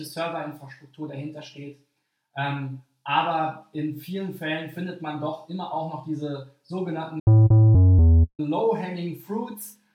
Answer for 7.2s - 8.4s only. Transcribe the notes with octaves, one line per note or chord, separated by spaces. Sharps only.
A2
A2
F#2
E2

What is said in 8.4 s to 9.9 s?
Low-Hanging Fruits,